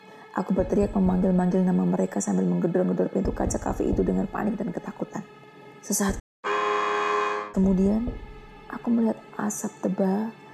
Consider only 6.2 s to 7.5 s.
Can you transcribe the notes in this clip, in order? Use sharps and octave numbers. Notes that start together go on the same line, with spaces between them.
E2 G#2 F3 G#4